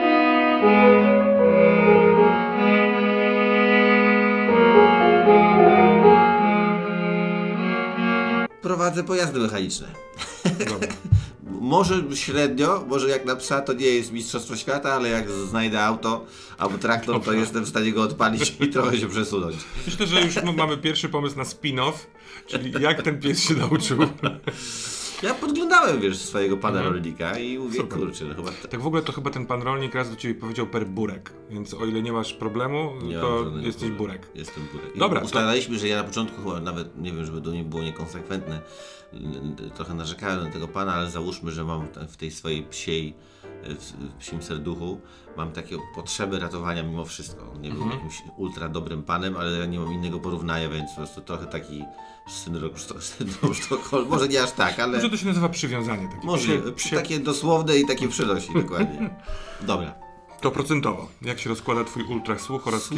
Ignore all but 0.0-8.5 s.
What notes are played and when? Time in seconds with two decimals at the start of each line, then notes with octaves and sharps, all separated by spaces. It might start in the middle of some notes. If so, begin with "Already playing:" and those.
Already playing: B3 D#4 F4
0.62 G#3 B3 G#4
0.81 B4
1.01 C#5
1.21 C#5
1.39 F3 G#3 B4
1.49 C#5
1.58 B4
1.78 A#4
1.86 G#4
1.95 A#4
2.16 F#3 A#3 G#4
2.56 G#3 B3
2.93 G#3 B3
4.48 F#3 A#3 A#4
4.74 G#4
5.00 F4
5.25 F3 G#3 G#4
5.52 F#4
5.59 F4
5.64 F3 G#3 F#4
5.78 A#4
6.02 F#3 A#3 G#4
6.41 F3 G#3
6.80 F3 G#3
7.57 F#3 A#3
7.95 F#3 A#3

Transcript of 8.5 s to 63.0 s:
prowadzę pojazdy mechaniczne. Dobra. Może średnio, może jak na psa to nie jest mistrzostwo świata, ale jak znajdę auto albo traktor, to jestem w stanie go odpalić i trochę się przesunąć. Myślę, że już mamy pierwszy pomysł na spin-off, czyli jak ten pies się nauczył. Ja podglądałem, wiesz, swojego pana rolnika i mówię, Super. kurczę, no chyba t- Tak w ogóle to chyba ten pan rolnik raz do ciebie powiedział per burek, więc o ile nie masz problemu, nie to jesteś problemu. burek. Jestem burek. I Dobra, to- Ustalaliśmy, że ja na początku chyba nawet, nie wiem, żeby to nie było niekonsekwentne, trochę narzekałem na tego pana, ale załóżmy, że mam w tej swojej psiej, w, psim serduchu, mam takie potrzeby ratowania mimo wszystko. On nie Mhm. był jakimś ultra dobrym panem, ale ja nie mam innego porównania, więc po prostu trochę taki syndrom, syndrom Sztokholm, może nie aż tak, ale... Może to się nazywa przywiązanie takie. Może przy- takie dosłowne i takie przynosi, dokładnie. Dobra. To procentowo. Jak się rozkłada twój ultrasłuch oraz Słuch?